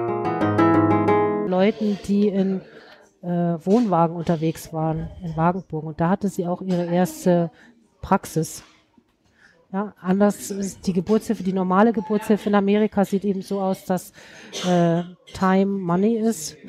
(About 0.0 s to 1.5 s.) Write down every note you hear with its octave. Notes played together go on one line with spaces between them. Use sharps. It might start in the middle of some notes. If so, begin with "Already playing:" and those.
Already playing: A#2 A#3
G#3
E3 B3
G#2 D#4
E3 E4
G#2
G#3
G#3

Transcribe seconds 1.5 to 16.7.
Leuten, die in äh, Wohnwagen unterwegs waren, in Wagenburg. Und da hatte sie auch ihre erste Praxis. Ja, anders ist die Geburtshilfe, die normale Geburtshilfe in Amerika sieht eben so aus, dass äh, Time Money ist